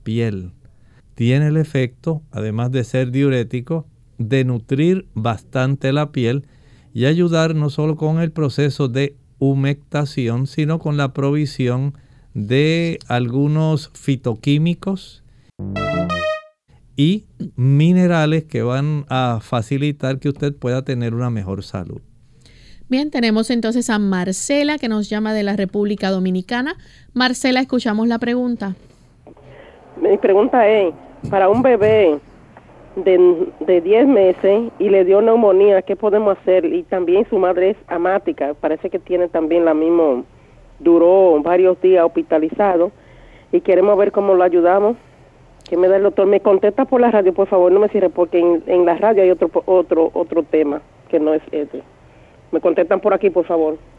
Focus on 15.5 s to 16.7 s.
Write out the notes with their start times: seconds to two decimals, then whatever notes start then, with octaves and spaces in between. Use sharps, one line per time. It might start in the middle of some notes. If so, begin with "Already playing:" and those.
15.59 G1
15.76 D3 E5
15.93 F2
16.10 D#5